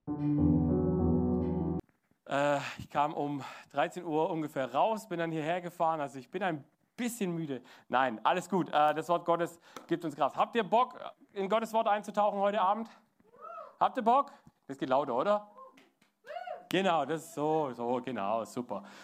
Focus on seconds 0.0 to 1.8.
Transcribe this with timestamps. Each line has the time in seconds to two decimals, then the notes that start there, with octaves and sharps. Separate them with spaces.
0.07 D3
0.38 E2
0.68 F#3
0.99 E2
1.30 F#3
1.60 E4